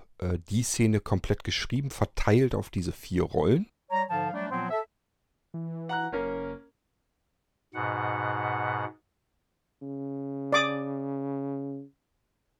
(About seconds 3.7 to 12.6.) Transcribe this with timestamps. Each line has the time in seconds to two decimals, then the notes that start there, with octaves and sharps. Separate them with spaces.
3.91 G3 C#5 A#5
4.09 G#2 D3 F3 F5 A5
4.33 F#3 G3 A3 D4
4.50 A#2 F3 F#3 B3 C4
4.71 A4 E5
5.54 E3
5.89 F#5 A#5 F#6
6.13 F#1 A#3 C#4 A#4
7.74 G#2 B2 F#5
9.82 C#3
10.52 D5 D6 D#6